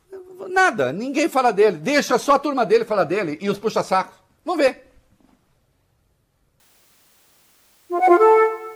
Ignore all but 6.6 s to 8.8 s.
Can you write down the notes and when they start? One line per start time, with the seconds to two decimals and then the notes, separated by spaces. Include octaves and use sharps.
7.91 F4
8.00 F#5
8.09 F4
8.18 A4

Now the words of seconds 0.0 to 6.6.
Nada, ninguém fala dele. Deixa só a turma dele falar dele e os puxa-sacos. Vamos ver.